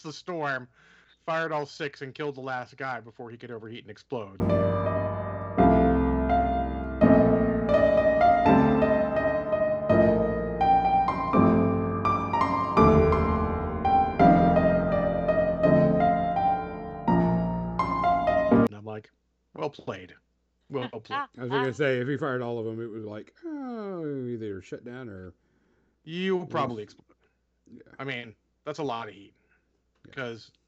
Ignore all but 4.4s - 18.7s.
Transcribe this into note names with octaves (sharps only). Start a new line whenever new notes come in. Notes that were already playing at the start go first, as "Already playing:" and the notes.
Already playing: A1 G2 F3 A#3
D5
D#5
C2 C3 F3 A3 F5
F5
A#1 A#2 A3 C4 D#5
D5
D#5
D#5
F5
D2 D3 G3 C4 A5
D#5
D#5
D#5
A#1 A2 F3 A#3 D#5
G5
G5
C6
A1 G2 F3 A3 C4 D6
D6
A#5
C6
F1 D#2 D3 A3 D6
C6
G5
F1 F2 D#3 G3 C4 F5
D#5
D5
D#5
D2 D3 F3 C4 D#5
F5
G5
A#1 A#2 F3 A#5
C6
F5
D#5
A#2 G3 A#3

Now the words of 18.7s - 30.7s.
And I'm like, well played. Well played. I was gonna say if he fired all of them, it was like oh either shut down or You will probably explode. Yeah. I mean, that's a lot of heat. Yeah. Because,